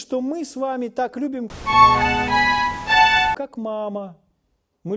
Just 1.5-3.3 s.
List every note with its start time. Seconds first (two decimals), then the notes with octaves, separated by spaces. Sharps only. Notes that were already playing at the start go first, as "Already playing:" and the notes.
1.69 C#2 B2 G#3 A5 C#6
1.99 F#5 A5
2.29 G#5 B5
2.90 F#5 A5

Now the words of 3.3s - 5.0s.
как мама. Мы